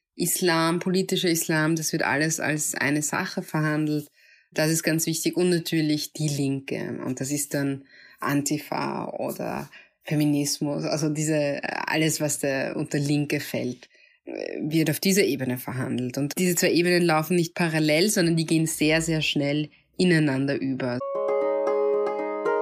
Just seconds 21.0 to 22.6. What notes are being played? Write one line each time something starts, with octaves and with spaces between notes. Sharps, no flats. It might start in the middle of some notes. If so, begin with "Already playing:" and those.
Already playing: C#5
G#3
G#4
D#4
G#3 G#4
G#3
G#4
D#4
G#3 A#4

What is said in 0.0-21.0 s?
Islam, politischer Islam, das wird alles als eine Sache verhandelt. Das ist ganz wichtig. Und natürlich die Linke. Und das ist dann Antifa oder Feminismus, also diese, alles, was da unter Linke fällt, wird auf dieser Ebene verhandelt. Und diese zwei Ebenen laufen nicht parallel, sondern die gehen sehr, sehr schnell ineinander über.